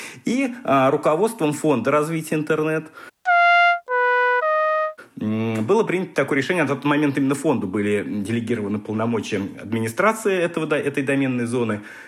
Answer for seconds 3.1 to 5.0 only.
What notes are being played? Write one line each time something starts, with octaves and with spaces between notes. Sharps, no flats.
F5
B4
D#5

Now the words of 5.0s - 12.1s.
было принято такое решение, на тот момент именно фонду были делегированы полномочия администрации этого, да, этой доменной зоны.